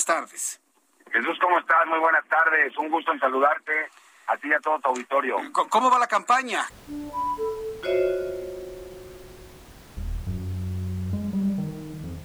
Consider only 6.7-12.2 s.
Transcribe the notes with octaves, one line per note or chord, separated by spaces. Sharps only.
D4
B5
A4
F4 F#4 C5 C#5 D#5 E5
D#1
F#2
G#3
G3
D#3
F2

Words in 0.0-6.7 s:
tardes. Jesús, ¿cómo estás? Muy buenas tardes. Un gusto en saludarte a ti y a todo tu auditorio. ¿Cómo va la campaña?